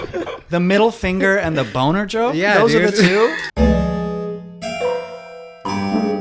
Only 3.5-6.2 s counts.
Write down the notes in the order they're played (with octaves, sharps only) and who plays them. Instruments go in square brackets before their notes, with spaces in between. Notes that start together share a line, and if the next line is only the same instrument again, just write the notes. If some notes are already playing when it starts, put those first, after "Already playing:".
[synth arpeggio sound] C#2 D#3 A3 [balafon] F3 B4 D5 [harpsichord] G#3 A5
[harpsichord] E5 F5 G5
[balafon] B4 [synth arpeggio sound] C5 A#5
[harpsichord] G2 G4 [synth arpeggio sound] A#5
[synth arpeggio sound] A3 D4 G#4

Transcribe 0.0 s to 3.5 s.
The middle finger and the boner joke? Yeah, Those are the dude. two?